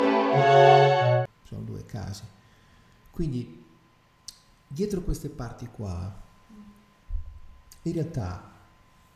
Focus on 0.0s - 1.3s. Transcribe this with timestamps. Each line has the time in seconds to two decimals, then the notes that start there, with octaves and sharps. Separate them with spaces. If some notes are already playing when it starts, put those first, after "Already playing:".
Already playing: A3 C#4 G4 B4
0.34 C#3 F#4 A4 C#5 F#5
1.01 B2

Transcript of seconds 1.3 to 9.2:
sono due casi. Quindi, dietro queste parti qua, in realtà